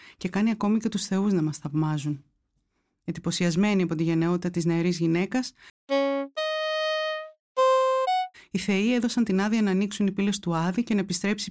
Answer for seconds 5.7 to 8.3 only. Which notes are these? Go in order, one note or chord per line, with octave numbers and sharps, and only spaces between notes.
C#4
D#5
C5
F#5